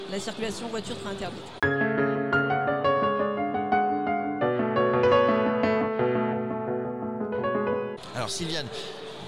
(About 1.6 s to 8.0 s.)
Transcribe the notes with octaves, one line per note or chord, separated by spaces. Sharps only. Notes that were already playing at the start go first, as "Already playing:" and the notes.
C#3 G#6
A3
C#3
C#3
C#3 F6
C#3 F#5
C#3 D5
C#3 C#5
G#3 C#5
G#3 D5
D3 F5
G#3 F#5
G#3 F#5
D3
G#3 F5
D3
B2 D5
A3
B2 C#5
B2
B4
B2 C#5
A3
A3
A3
A3
B2
A3
B2
A3
B2
B2
A3
G#3
B4
B2
C#5
G#3
B4
G#3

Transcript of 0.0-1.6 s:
La circulation voiture sera interdite.